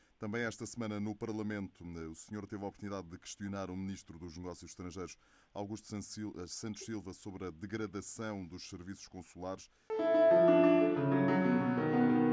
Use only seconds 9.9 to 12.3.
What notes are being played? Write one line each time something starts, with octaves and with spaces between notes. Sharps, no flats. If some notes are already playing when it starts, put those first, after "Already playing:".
Already playing: A4
E4
E4
F3
D4
D4
A3
C#3
F#3
F#3
B2
B2
D#3
B3
D#3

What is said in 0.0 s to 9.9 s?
Também esta semana, no Parlamento, né, o senhor teve a oportunidade de questionar o Ministro dos Negócios Estrangeiros, Augusto eh, Santos Silva, sobre a degradação dos serviços consulares